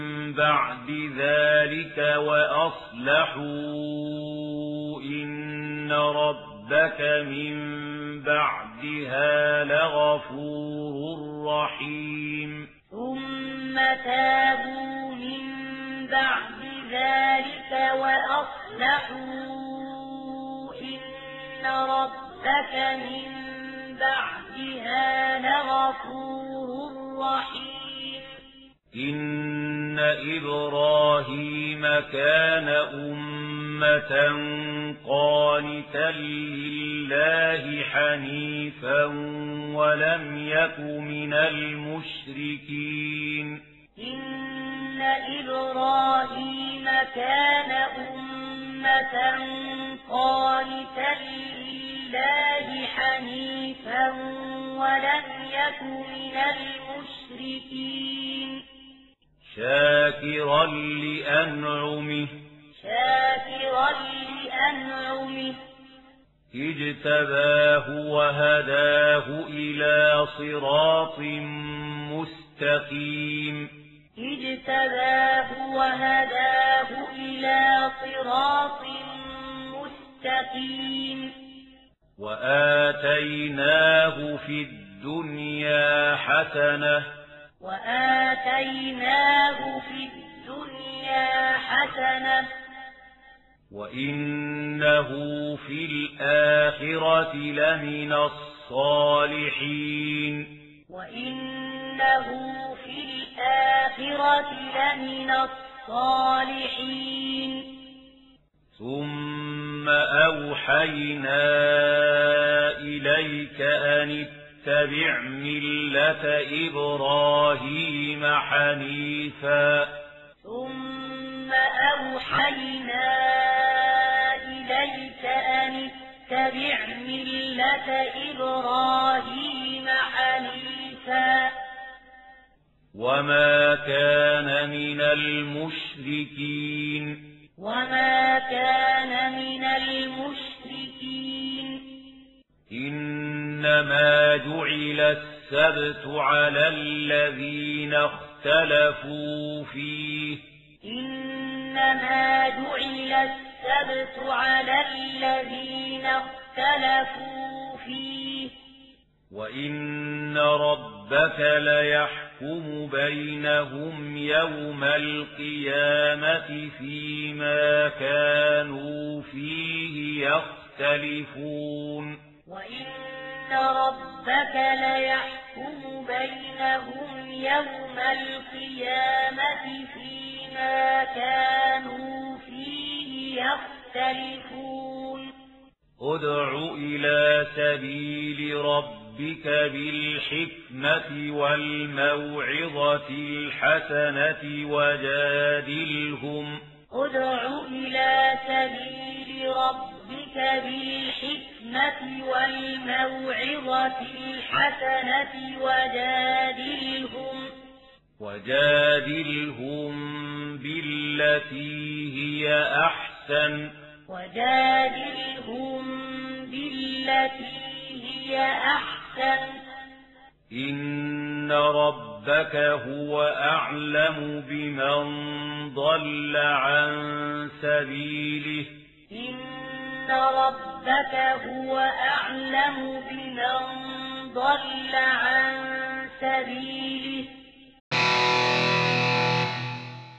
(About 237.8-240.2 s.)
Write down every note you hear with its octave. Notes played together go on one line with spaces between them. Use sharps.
B2 E3